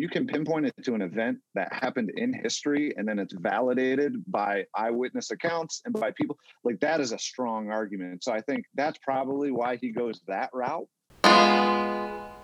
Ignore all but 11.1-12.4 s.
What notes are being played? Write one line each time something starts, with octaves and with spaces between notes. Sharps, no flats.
G#3 B3 F4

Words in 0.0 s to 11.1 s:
you can pinpoint it to an event that happened in history and then it's validated by eyewitness accounts and by people like that is a strong argument. So i think that's probably why he goes that route